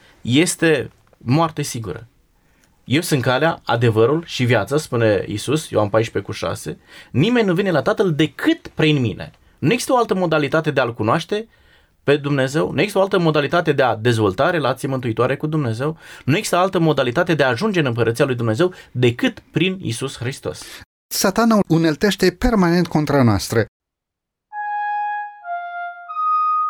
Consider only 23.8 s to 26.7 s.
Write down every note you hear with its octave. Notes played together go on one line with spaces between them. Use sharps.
G#5
F5
D#6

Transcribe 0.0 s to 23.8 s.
este moarte sigură. Eu sunt calea, adevărul și viața, spune Isus, Ioan 14 cu 6. Nimeni nu vine la Tatăl decât prin mine. Nu există o altă modalitate de a-L cunoaște pe Dumnezeu, nu există o altă modalitate de a dezvolta relații mântuitoare cu Dumnezeu, nu există altă modalitate de a ajunge în împărăția lui Dumnezeu decât prin Isus Hristos. Satana uneltește permanent contra noastră